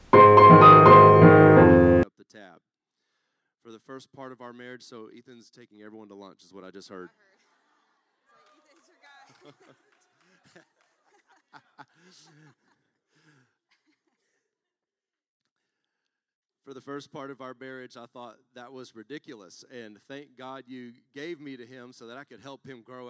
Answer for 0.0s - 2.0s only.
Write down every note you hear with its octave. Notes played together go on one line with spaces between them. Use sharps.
G#2 C6
C6
D#3
D#6
G#2 C6
D#3
F2